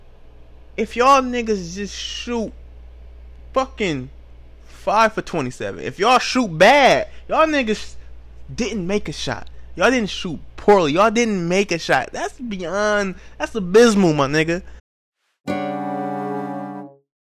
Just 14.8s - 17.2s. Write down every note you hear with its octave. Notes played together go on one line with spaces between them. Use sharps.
C#3 G3 D4 C#5 F#5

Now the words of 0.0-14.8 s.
If y'all niggas just shoot fucking five for 27. If y'all shoot bad, y'all niggas didn't make a shot. Y'all didn't shoot poorly. Y'all didn't make a shot. That's beyond. That's abysmal, my nigga.